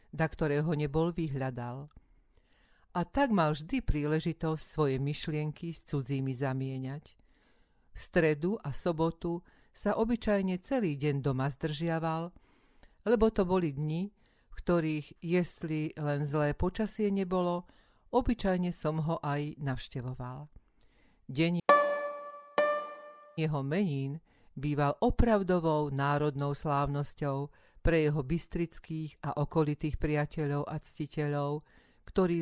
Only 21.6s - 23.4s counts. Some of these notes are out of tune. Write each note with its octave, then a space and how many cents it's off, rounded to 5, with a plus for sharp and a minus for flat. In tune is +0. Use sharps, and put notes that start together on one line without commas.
D5 -20
D5 +15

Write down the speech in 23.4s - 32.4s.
jeho menín býval opravdovou národnou slávnosťou pre jeho bystrických a okolitých priateľov a ctiteľov, ktorí